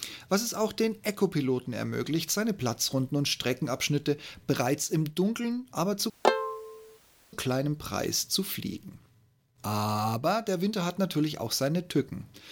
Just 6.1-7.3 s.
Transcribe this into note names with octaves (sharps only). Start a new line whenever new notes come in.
A4 C5